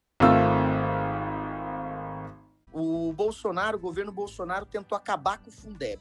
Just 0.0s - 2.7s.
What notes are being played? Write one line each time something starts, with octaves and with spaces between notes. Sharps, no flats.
G#1 D#3 A3 C4 F4 E6